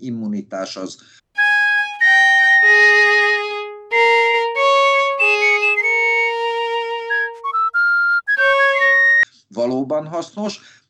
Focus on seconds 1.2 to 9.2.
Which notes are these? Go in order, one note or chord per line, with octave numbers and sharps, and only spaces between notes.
G#5 G#6
G5 A#6
G#4
A#4 C7
C#5 C#7
G#4 E7
C#7
E7
C7
A#4 C#7
G#6
C#6
E6
F6
G#6
C#5 G6
G#6
C7
A#6